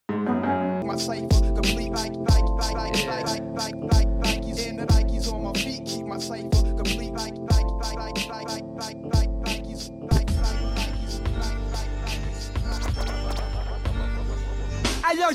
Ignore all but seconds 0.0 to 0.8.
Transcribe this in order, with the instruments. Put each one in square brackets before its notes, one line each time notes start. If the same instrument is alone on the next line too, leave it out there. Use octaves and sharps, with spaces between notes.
[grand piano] G#2 [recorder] G#3
[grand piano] F#2 [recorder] B3
[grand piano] F#2 [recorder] C#4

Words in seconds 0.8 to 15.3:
my cipher complete. Nikes and the Nikes on my feet keep my cipher complete. Nike, Nike, Nike, Nike, Nike, Nike, Nike, Nikes, Nike, Ailleurs